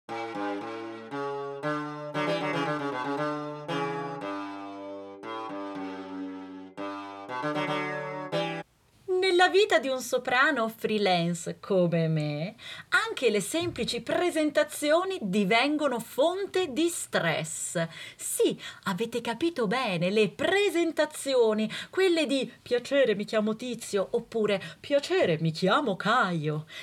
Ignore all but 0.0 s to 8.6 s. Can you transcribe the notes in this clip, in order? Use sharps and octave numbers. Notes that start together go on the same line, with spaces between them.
A2
G2
A2
C#3
D3
D3 F#3
E3 G3
D3 F#3
C#3 E3
D3
C#3
B2
C#3
D3
C#3 E3
G2
A2
G2
F#2
G2
B2
D3
D3 F#3
D3 F#3
E3 G3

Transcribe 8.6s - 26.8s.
Nella vita di un soprano freelance come me, anche le semplici presentazioni divengono fonte di stress. Sì, avete capito bene, le presentazioni, quelle di piacere mi chiamo Tizio oppure piacere mi chiamo Caio.